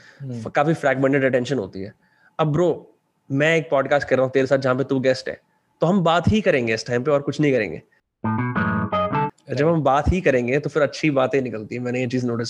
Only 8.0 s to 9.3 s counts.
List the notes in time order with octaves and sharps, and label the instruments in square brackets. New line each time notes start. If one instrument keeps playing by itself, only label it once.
[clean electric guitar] A2
B2
F#2 A2 E3 G#3
F#2 G#4 D#5
C2 D3 A4